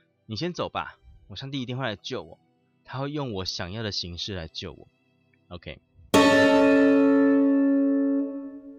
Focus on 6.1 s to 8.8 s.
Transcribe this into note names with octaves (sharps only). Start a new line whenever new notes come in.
C#4 A4 D#5